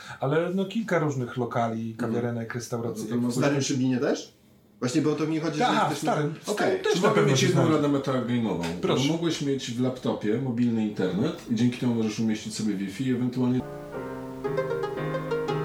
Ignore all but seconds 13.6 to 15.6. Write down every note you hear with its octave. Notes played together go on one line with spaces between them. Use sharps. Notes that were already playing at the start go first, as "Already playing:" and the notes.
Already playing: D3 F3 G#3 D4
C3 G3 C4 G4 A#4
C3 D#3 G3 G#4
C5
A#4
G#4
D#3 G#3 C4 F4
C5
A#4
C3 D#3 G#4